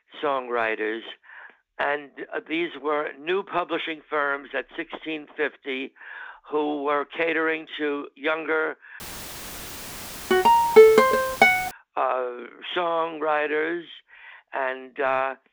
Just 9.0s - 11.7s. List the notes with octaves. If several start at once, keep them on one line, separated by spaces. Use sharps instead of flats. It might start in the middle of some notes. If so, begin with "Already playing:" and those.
F#4
A#5
A4
C5
C5
F#5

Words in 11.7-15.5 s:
uh, songwriters. And uh,